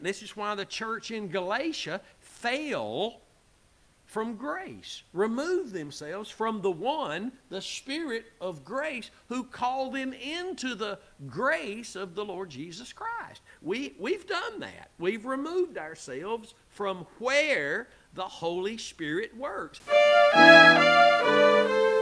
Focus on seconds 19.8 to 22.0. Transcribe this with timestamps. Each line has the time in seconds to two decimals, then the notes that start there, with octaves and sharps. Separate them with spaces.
19.90 D5 F5
20.34 E3 B3 D4 E5 G#5
20.78 D5 F5
21.23 D3 G#3 D4 B4 D5
21.67 A4 C5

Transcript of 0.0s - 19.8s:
This is why the church in Galatia fell from grace, remove themselves from the one, the Spirit of grace, who called them into the grace of the Lord Jesus Christ. We, we've done that. We've removed ourselves from where the Holy Spirit works.